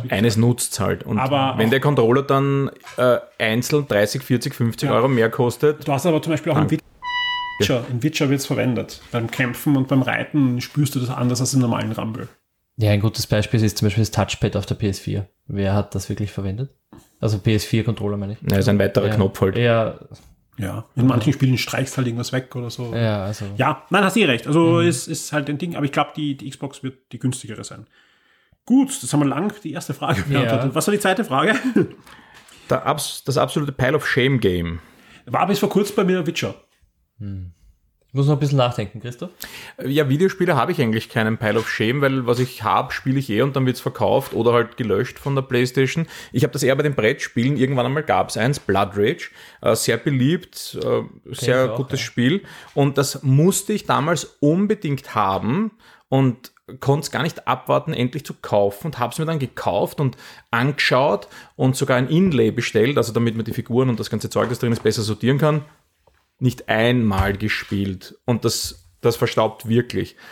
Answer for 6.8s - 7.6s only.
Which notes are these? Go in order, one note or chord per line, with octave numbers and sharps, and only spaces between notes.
B5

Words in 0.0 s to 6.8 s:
halt Eines nutzt halt. Und Aber wenn der Controller dann äh, einzeln 30, 40, 50 Ja. Euro mehr kostet, Du hast aber zum Beispiel auch in Danke.